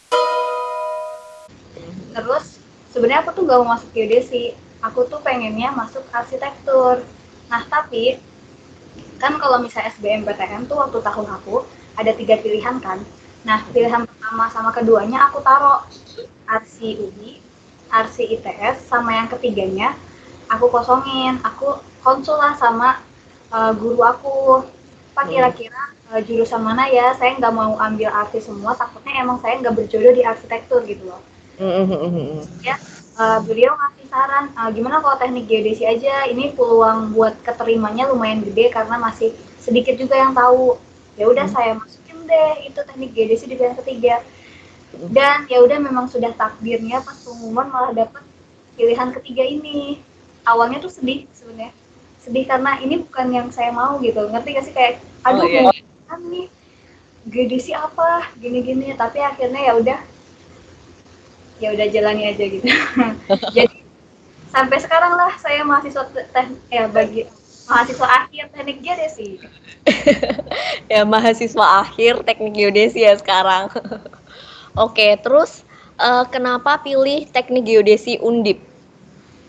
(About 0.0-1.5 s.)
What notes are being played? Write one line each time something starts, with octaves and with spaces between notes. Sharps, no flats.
B4 D#5 F5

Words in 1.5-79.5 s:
Terus sebenarnya aku tuh gak mau masuk geodesi, aku tuh pengennya masuk arsitektur. Nah tapi kan kalau misalnya SBMPTN tuh waktu tahun aku ada tiga pilihan kan. Nah pilihan pertama sama keduanya aku taruh arsi UI, arsi ITS, sama yang ketiganya aku kosongin. Aku konsul lah sama uh, guru aku. Pak hmm. kira-kira uh, jurusan mana ya? Saya nggak mau ambil arti semua takutnya emang saya nggak berjodoh di arsitektur gitu loh. Ya uh, beliau ngasih saran uh, gimana kalau teknik geodesi aja? Ini peluang buat keterimanya lumayan gede karena masih sedikit juga yang tahu. Ya udah mm. saya masukin deh itu teknik geodesi di pilihan ketiga. Dan ya udah memang sudah takdirnya pas pengumuman malah dapet pilihan ketiga ini awalnya tuh sedih sebenarnya. Sedih karena ini bukan yang saya mau gitu. Ngerti gak sih? Kayak aduh oh, iya. kan nih. Sih apa? Gini-gini. Tapi akhirnya ya udah. Ya udah jalani aja gitu. Jadi sampai sekarang lah saya mahasiswa teh ya bagi mahasiswa akhir teknik geodesi. Ya mahasiswa akhir teknik geodesi ya sekarang. Oke terus uh, kenapa pilih teknik geodesi undip